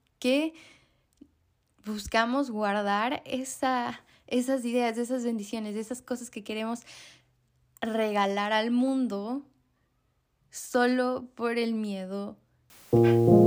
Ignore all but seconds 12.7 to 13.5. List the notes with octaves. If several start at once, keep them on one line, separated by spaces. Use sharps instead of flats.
A#2
F3 G#3